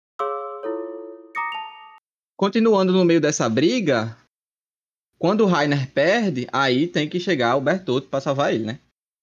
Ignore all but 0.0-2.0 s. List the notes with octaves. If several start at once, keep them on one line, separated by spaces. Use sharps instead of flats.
G#4 C#5 F5 C6 D6 E6
E4 F4 A4 C#5
A#5 D6 D#6 A#6 C#7
A5 F7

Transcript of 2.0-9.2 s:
Continuando no meio dessa briga, quando o Rainer perde, aí tem que chegar o Bertotto pra salvar ele, né?